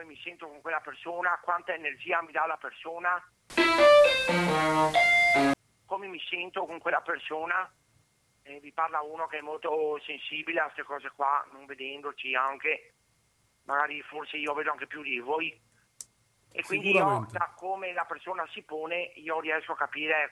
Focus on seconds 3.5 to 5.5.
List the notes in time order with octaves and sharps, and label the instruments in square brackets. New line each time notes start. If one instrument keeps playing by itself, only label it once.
[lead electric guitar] E4
D5
C5
F3
D#3
F5
C#3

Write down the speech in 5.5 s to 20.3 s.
come mi sento con quella persona. Eh, vi parla uno che è molto sensibile a queste cose qua, non vedendoci anche magari forse io vedo anche più di voi. E quindi io da come la persona si pone io riesco a capire